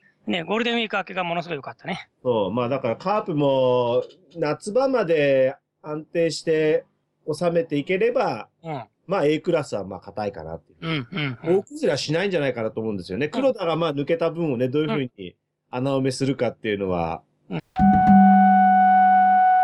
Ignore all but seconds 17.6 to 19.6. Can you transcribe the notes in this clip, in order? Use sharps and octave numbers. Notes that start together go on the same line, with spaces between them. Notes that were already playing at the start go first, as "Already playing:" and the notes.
G3 F#5
F#3
G3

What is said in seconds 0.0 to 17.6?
ね、ゴールデンウィーク明けがものすごい良かったね。そう。まあだからカープも、夏場まで安定して収めていければ、うん。まあ A クラスはまあ硬いかなっていう。うん、うん。大崩れはしないんじゃないかなと思うんですよね。黒田がまあ抜けた分をね、どういうふうに穴埋めするかっていうのは、うん。